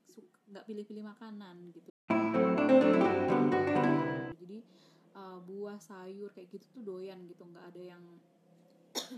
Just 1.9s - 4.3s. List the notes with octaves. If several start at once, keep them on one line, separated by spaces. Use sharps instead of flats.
A2 E4
F#3 A3 C4
A2 D4
C4
F#3 A3 C4 D4
E4
G4
G2 F#4
D3 G3 B3
G2 F#4
D4
D3 G3 B3
E4
C2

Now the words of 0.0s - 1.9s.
nggak pilih-pilih makanan gitu.